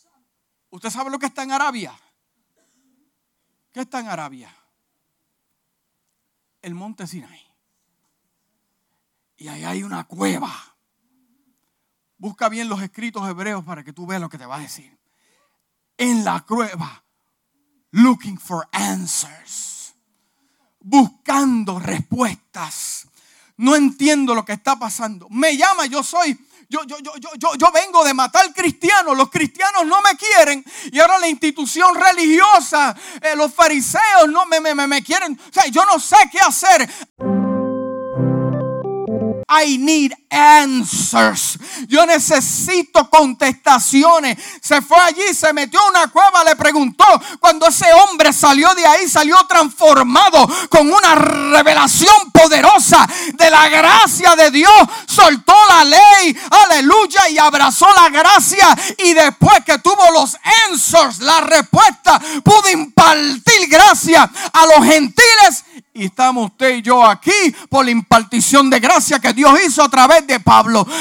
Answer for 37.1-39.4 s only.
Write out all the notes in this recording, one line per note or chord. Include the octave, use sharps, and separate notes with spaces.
A2 G3 C4 C5
C5
C3 E3 G3 C4
D5
C5
G4
A2 G3 A3 C4
A3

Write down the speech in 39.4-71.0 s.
I need answers. Yo necesito contestaciones. Se fue allí, se metió en una cueva, le preguntó. Cuando ese hombre salió de ahí, salió transformado con una revelación poderosa de la gracia de Dios. Soltó la ley, aleluya, y abrazó la gracia y después que tuvo los answers, la respuesta, pudo impartir gracia a los gentiles. Y estamos usted y yo aquí por la impartición de gracia que Dios hizo a través de Pablo.